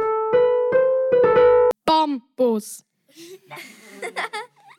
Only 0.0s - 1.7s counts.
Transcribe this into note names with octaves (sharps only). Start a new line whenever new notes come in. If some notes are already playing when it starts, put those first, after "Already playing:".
Already playing: A4
B4
C5
B4
A4
B4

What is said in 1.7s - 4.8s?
Bambus.